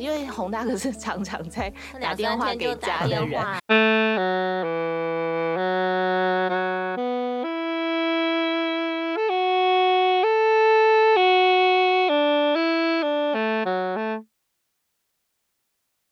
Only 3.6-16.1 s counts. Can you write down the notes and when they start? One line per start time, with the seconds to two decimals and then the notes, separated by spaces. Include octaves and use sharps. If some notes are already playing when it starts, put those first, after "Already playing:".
3.70 A3
4.17 F#3
4.64 E3
5.57 F#3
6.49 F#3
6.97 B3
7.44 E4
9.17 A4
9.29 F#4
10.23 A4
11.17 F#4
12.09 D4
12.56 E4
13.03 D4
13.34 A3
13.65 F#3
13.96 A3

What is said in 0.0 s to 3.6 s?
因为洪大哥是常常在打电话给家的人，